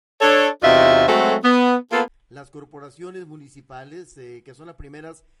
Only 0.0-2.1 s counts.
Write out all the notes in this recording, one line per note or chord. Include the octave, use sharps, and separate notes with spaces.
D4 A4 C#5
E2 C3 D#4 F4 F#4 E5
F#3 G#3 A3 C4 F#4 A4
B3
A#3 B3 F4 A4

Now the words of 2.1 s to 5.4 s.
las corporaciones municipales, eh, que son las primeras